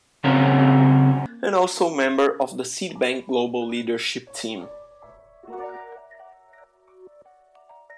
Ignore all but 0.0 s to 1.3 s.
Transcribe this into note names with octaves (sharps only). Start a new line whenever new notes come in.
C#3 C4 C#4 F#4 A#4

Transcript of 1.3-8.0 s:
and also member of the Seedbank Global Leadership Team.